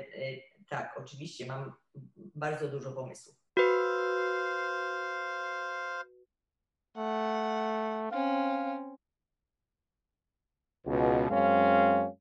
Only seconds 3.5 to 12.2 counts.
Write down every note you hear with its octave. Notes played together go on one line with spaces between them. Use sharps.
F#4 B4 C5 F5
A3 F#5
C4 C#4 F5
C#2 B2
F#2 G#3 C4 C#4 F5